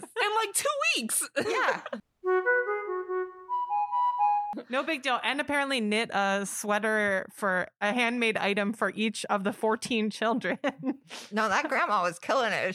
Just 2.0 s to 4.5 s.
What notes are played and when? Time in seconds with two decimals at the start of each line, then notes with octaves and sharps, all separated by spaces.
2.24 F#4
2.44 B4
2.66 G#4
2.86 F#4
3.07 F#4
3.49 B5
3.69 G#5
3.90 B5
4.18 G#5